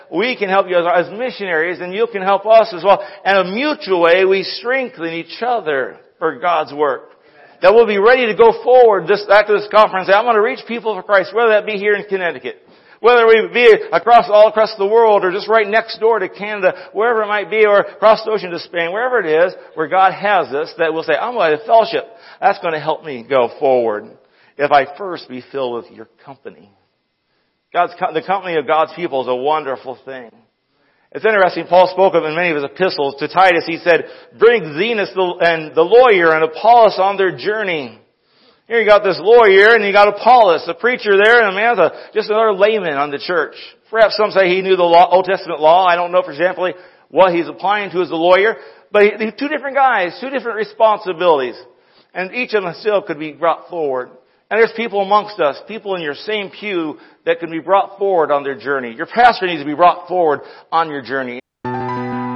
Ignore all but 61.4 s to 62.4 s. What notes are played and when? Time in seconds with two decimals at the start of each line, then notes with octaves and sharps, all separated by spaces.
61.65 B2 A5
61.74 G5
61.80 B2 A5
61.88 B5
61.97 B3
62.12 B3